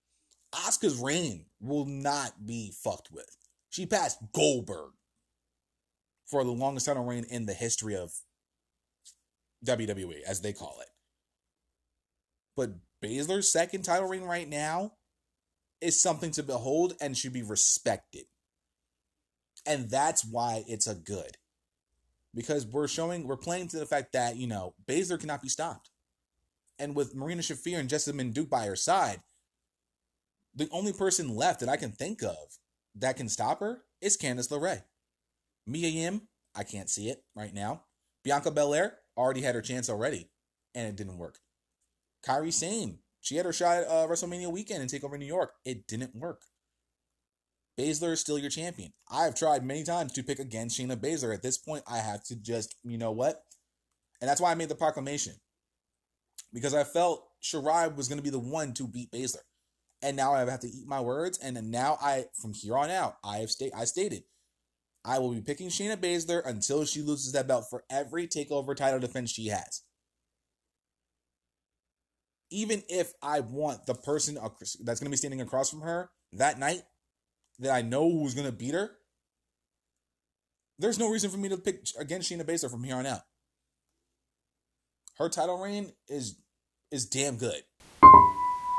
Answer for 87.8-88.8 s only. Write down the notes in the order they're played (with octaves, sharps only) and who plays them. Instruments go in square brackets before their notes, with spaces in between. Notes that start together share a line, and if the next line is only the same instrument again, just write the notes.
[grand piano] C6
B5